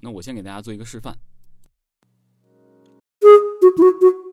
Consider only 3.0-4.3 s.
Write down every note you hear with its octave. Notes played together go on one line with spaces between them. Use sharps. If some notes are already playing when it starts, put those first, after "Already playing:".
G#4
F#4
E4
F#4
F#4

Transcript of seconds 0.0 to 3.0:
那我先给大家做一个示范。